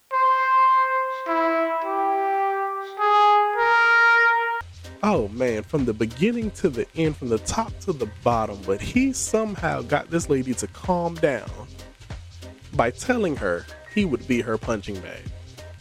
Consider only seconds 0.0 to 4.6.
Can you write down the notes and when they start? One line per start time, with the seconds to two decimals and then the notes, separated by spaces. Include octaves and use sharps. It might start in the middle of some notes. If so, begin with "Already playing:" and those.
0.13 C5
1.27 E4
1.84 G4
2.99 G#4
3.56 A#4